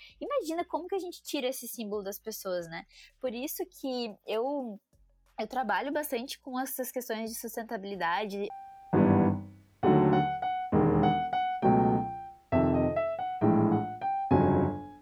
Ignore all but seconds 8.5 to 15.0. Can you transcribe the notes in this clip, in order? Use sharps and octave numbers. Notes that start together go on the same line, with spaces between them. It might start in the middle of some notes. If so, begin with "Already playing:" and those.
Already playing: G5
G#1 G2 E3 G3 B3
D#2 D3 F#3 A3 F#5
F#5
F#5
E1 D#2 D#3 G#3
F#5
F#5
C#2 B2 F#3 A3 G5
F2 C3 D#3 E5
D#5
E5
F#5
A#1 A2 E3 G#3 G5
F#5
G5
G1 F2 C#3 F#3 G#5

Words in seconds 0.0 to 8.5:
Imagina como que a gente tira esse símbolo das pessoas, né? Por isso que eu eu trabalho bastante com essas questões de sustentabilidade.